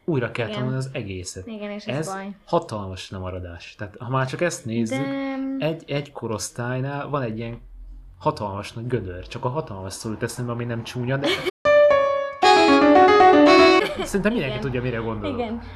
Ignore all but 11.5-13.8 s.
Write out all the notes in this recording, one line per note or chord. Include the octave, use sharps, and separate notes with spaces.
D5
C#5
F#4 G#4
E4
C#4
D4
F#4
G#4
F#4
D4
E4 F#4
E4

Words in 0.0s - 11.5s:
Újra kell Igen. tanulni az egészet. Igen, és ez, Ez baj. hatalmas lemaradás. Tehát ha már csak ezt nézzük, De... egy, egy korosztálynál van egy ilyen hatalmas nagy gödör. Csak a hatalmas szó jut eszembe, ami nem csúnya, de